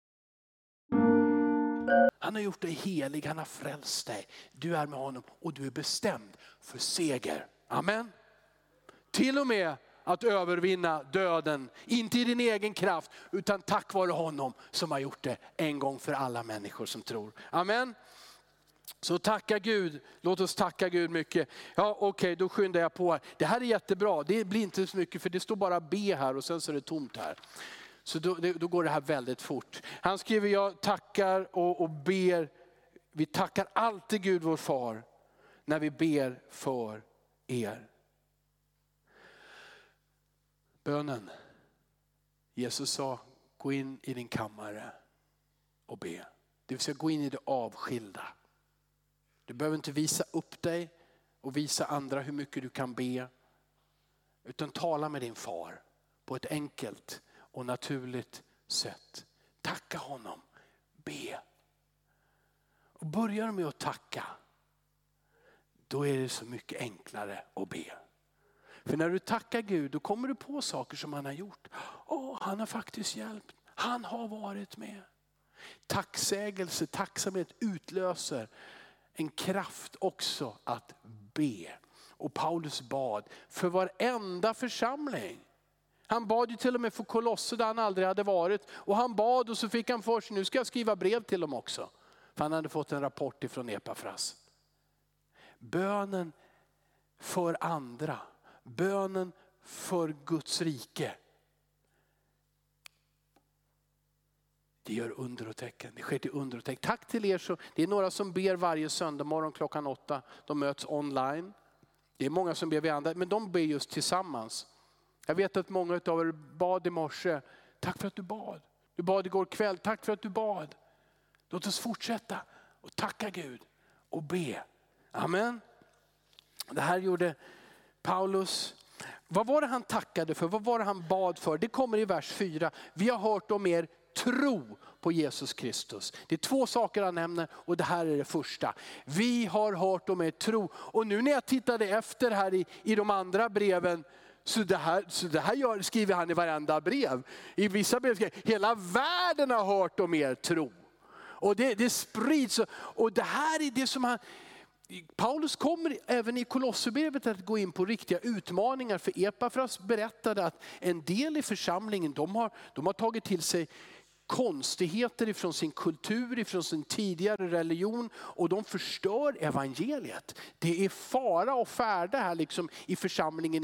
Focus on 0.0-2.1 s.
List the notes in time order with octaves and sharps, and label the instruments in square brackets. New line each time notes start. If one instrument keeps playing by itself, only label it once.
[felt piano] A#3 [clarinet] D4
[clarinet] A#3 [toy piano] C5 C#5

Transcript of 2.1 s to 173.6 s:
Han har gjort dig helig, han har frälst dig. Du är med honom och du är bestämd för seger. Amen. Till och med att övervinna döden, inte i din egen kraft utan tack vare honom som har gjort det en gång för alla människor som tror. Amen. Så tacka Gud, låt oss tacka Gud mycket. Ja okej, okay, då skyndar jag på. Här. Det här är jättebra, det blir inte så mycket för det står bara B här och sen så är det tomt här. Så då, då går det här väldigt fort. Han skriver, jag tackar och, och ber, vi tackar alltid Gud vår far när vi ber för er. Bönen. Jesus sa, gå in i din kammare och be. Det vill säga gå in i det avskilda. Du behöver inte visa upp dig och visa andra hur mycket du kan be. Utan tala med din far på ett enkelt och naturligt sätt. Tacka honom, be. Och börjar med att tacka, då är det så mycket enklare att be. För när du tackar Gud, då kommer du på saker som han har gjort. Åh, han har faktiskt hjälpt, han har varit med. Tacksägelse, tacksamhet utlöser en kraft också att be. Och Paulus bad för varenda församling. Han bad ju till och med för kolosser där han aldrig hade varit. Och han bad och så fick han för sig, nu ska jag skriva brev till dem också. För han hade fått en rapport ifrån Epafras. Bönen för andra, bönen för Guds rike. Det gör under och tecken. Det sker till under och tecken. Tack till er. Så, det är några som ber varje söndag morgon klockan åtta. De möts online. Det är många som ber vid andra, men de ber just tillsammans. Jag vet att många av er bad i morse. Tack för att du bad. Du bad igår kväll. Tack för att du bad. Låt oss fortsätta och tacka Gud och be. Amen. Det här gjorde Paulus. Vad var det han tackade för? Vad var det han bad för? Det kommer i vers 4. Vi har hört om er tro på Jesus Kristus. Det är två saker han nämner och det här är det första. Vi har hört om er tro. Och nu när jag tittade efter här i, i de andra breven så det här, så det här gör, skriver han i varenda brev. I vissa brev skriver hela världen har hört om er tro. Och det, det sprids. Och det här är det som han, Paulus kommer även i Kolosserbrevet att gå in på riktiga utmaningar. För Epafras berättade att en del i församlingen de har, de har tagit till sig konstigheter ifrån sin kultur, ifrån sin tidigare religion och de förstör evangeliet. Det är fara och färde här liksom i församlingen